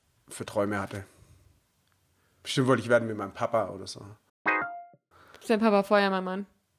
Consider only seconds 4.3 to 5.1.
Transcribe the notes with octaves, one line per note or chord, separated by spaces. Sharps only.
D#4 F#4 G#4 B4 C5 D#5
F5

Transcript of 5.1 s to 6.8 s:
Ist dein Papa Feuerwehrmann?